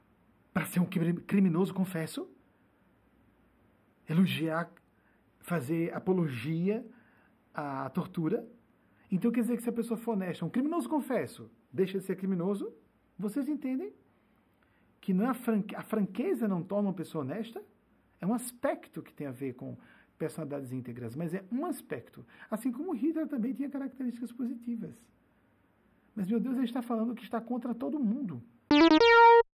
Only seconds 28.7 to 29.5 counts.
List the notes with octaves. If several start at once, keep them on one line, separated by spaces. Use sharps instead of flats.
D4
E4
D#4
A#4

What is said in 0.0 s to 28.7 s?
para ser um criminoso, confesso, elogiar, fazer apologia à tortura. Então quer dizer que se a pessoa for honesta, um criminoso, confesso, deixa de ser criminoso, vocês entendem que não é a, franque a franqueza não torna uma pessoa honesta? É um aspecto que tem a ver com personalidades íntegras, mas é um aspecto. Assim como Hitler também tinha características positivas. Mas, meu Deus, ele está falando que está contra todo mundo,